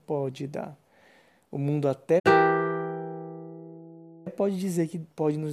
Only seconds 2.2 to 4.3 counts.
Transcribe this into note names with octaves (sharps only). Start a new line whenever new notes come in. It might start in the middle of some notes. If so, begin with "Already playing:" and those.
E3 G4 A#4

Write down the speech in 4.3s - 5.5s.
pode dizer que pode nos